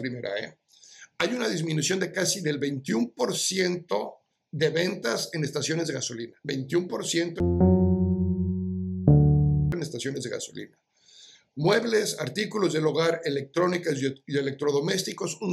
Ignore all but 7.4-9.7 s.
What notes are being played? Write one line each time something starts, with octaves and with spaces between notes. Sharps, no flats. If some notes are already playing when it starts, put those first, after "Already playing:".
Already playing: F2 F3
F#2 F#3
D2 D3